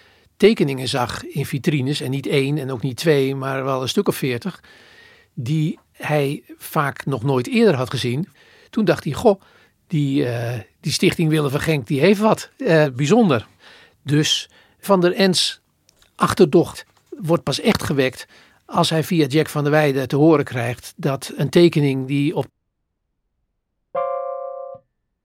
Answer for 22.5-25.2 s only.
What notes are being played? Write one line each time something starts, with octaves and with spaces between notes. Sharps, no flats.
C5 C#5 F5 C6 D6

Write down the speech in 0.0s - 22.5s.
tekeningen zag in vitrines en niet één en ook niet twee, maar wel een stuk of veertig, die hij vaak nog nooit eerder had gezien. Toen dacht hij, goh, die, uh, die stichting Willem van Genk, die heeft wat uh, bijzonder. Dus Van der Ens achterdocht wordt pas echt gewekt als hij via Jack van der Weijden te horen krijgt dat een tekening die op